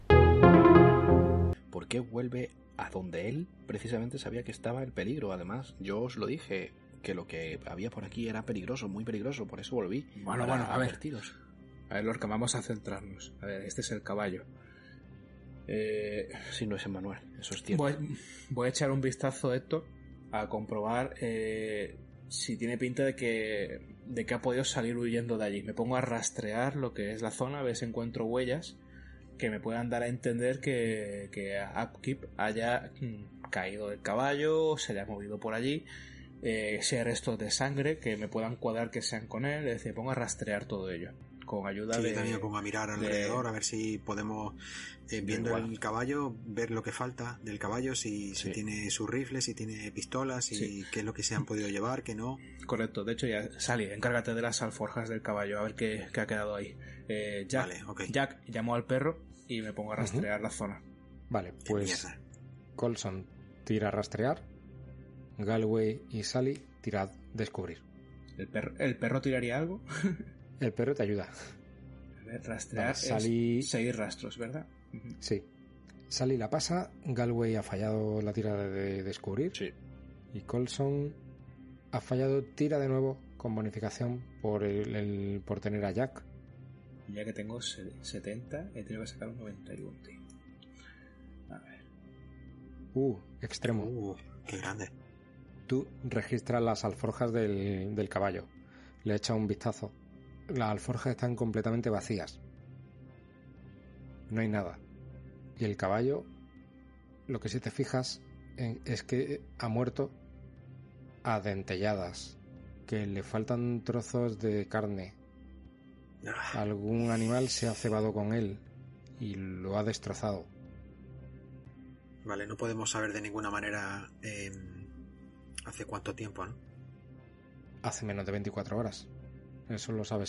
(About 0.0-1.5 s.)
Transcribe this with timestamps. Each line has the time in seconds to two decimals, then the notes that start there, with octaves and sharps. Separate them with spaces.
0.10 E2 B2 G#4
0.43 F2 C3 F3 F4
0.54 E4
0.65 F4
0.75 F2 C3 F3 G#4
1.08 F2 C3 F3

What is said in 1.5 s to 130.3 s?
¿por qué vuelve a donde él precisamente sabía que estaba el peligro? Además, yo os lo dije, que lo que había por aquí era peligroso, muy peligroso, por eso volví. Bueno, bueno, a ver. A ver, Lorca, vamos a centrarnos. A ver, este es el caballo. Eh, si no es Emmanuel, eso es cierto. Voy, a echar un vistazo, Héctor, a comprobar eh, si tiene pinta de que, de que ha podido salir huyendo de allí. Me pongo a rastrear lo que es la zona, a ver si encuentro huellas que me puedan dar a entender que, que Upkeep haya mm, caído del caballo, se le ha movido por allí, eh, si hay restos de sangre que me puedan cuadrar que sean con él, es decir, pongo a rastrear todo ello. con ayuda Sí, de... yo también me pongo a mirar de- alrededor a ver si podemos, eh, viendo igual. el caballo, ver lo que falta del caballo, si, si tiene sus rifles, si tiene pistolas, y Sí. qué es lo que se han podido llevar, qué no. Correcto, de hecho ya Sally, encárgate de las alforjas del caballo, a ver qué, qué ha quedado ahí. Eh, Jack, Vale. Jack llamó al perro y me pongo a rastrear la zona. Vale, pues. Colson tira a rastrear, Galway y Sally tira a descubrir. ¿El perro, ¿El perro tiraría algo? El perro te ayuda. A ver, rastrear Vale, Sally- es seguir rastros, ¿verdad? Sí. Sally la pasa, Galway ha fallado la tirada de descubrir Sí. y Colson ha fallado tira de nuevo con bonificación por el, el- por tener a Jack. Ya que tengo se- 70, he tenido que sacar un 91, tío. A ver. Uh, extremo. Uh, qué grande. Tú registras las alforjas del, del caballo. Le echas un vistazo. Las alforjas están completamente vacías. No hay nada. Y el caballo, lo que si te fijas en- es que ha muerto a dentelladas. Que le faltan trozos de carne. Ah, Algún animal se ha cebado con él y lo ha destrozado. Vale, no podemos saber de ninguna manera eh, hace cuánto tiempo, ¿no? Hace menos de 24 horas. Eso lo sabes